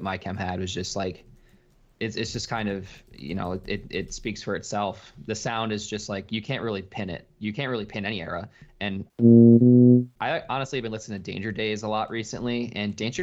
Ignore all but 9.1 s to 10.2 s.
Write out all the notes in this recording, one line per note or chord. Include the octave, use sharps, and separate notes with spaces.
A#2
B2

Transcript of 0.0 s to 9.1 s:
My Chem had was just like it's it's just kind of you know it it speaks for itself. The sound is just like you can't really pin it. You can't really pin any era. And